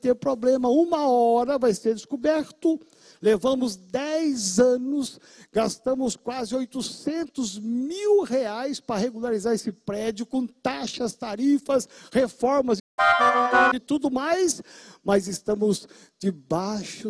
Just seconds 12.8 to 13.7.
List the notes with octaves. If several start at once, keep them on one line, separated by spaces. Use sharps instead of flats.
D#5 F5 G5 C6
B3 D5 D6
B3
B3 C4 F#4 B4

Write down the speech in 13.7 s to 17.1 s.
e tudo mais, mas estamos debaixo